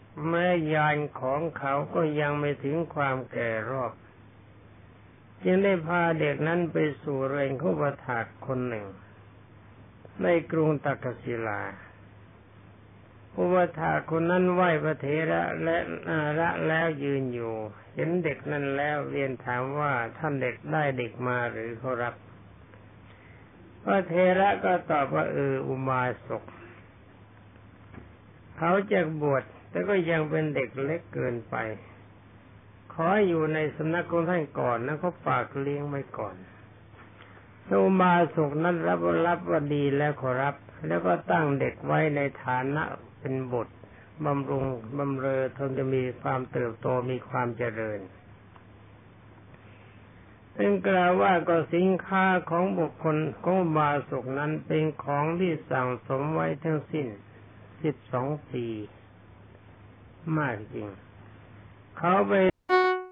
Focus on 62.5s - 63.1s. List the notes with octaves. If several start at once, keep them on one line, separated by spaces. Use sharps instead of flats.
F#4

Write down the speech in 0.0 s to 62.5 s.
แม้ยานของเขาก็ยังไม่ถึงความแก่รอบจึงได้พาเด็กนั้นไปสู่เรงขุปถากคนหนึ่งในกรุงตักศิลาอุปถาคนนั้นไหวพระเถระและนาระแล้วยืนอยู่เห็นเด็กนั้นแล้วเรียนถามว่าท่านเด็กได้เด็กมาหรือเขารับพระเถระก็ตอบว่าเอออุมาสกเขาจะบวชแต่ก็ยังเป็นเด็กเล็กเกินไปขออยู่ในสำนักของท่านก่อนนะเขาฝากเลี้ยงไว้ก่อนอุมาสุกนั้นรับรับว่าดีแล้วขอรับแล้วก็ตั้งเด็กไว้ในฐานะเป็นบทบำรุงบำเรอทนจะมีความเติบโตมีความเจริญเป็นกล่าวว่าก็สินค้าของบุคคลของบาสุกนั้นเป็นของที่สั่งสมไว้ทั้งสิ้นสิบสองปีมากจริงเขาไป